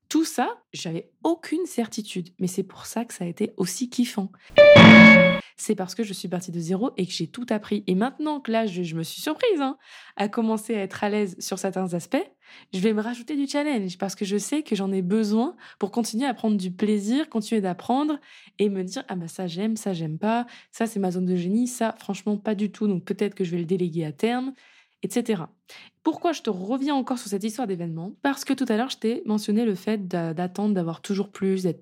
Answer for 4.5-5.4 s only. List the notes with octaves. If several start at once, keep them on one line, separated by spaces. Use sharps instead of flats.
D5
A2 F3 A3 C#5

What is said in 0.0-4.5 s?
Tout ça, j'avais aucune certitude. Mais c'est pour ça que ça a été aussi kiffant.